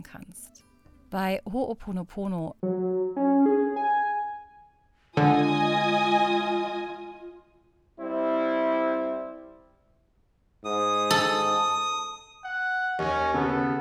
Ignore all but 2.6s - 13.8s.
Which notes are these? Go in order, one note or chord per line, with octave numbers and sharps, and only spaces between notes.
F#3
C#4
G#4
G#5
D3 G#3 F4 D#5 G#5 D#6
G3 C4 E4
G#2 D#6
A4
F#5
D#2 C#4 D#5
C#3 B3 A4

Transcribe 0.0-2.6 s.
kannst. Bei Ho'oponopono